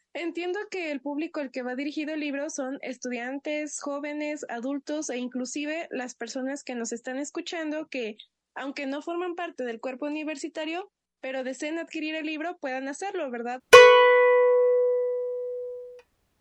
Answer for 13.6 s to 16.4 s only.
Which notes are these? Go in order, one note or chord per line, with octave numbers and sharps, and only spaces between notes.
B4 C#6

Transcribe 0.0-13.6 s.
Entiendo que el público al que va dirigido el libro son estudiantes, jóvenes, adultos e inclusive las personas que nos están escuchando que, aunque no forman parte del cuerpo universitario, pero deseen adquirir el libro, puedan hacerlo, ¿verdad,